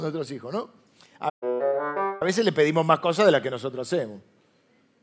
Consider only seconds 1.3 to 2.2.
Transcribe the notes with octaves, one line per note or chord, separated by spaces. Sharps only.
B2
C#3
C#3
D3
G3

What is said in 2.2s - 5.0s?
veces le pedimos más cosas de las que nosotros hacemos.